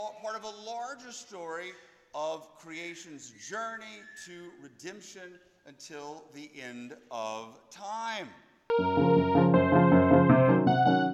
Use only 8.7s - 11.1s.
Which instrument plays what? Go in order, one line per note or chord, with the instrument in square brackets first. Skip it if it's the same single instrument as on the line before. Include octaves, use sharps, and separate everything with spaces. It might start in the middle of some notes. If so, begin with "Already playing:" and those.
Already playing: [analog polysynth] A#4
[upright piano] F#2
C#3 F3
F#2
C#3 F3
[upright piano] F#2 [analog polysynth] C5
[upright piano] C#3 F3
F#2
C#3 F3
C3
D#3 F#3 C#4
[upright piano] C3 [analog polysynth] F#5
[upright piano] D#3 F#3 C#4 [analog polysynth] F#5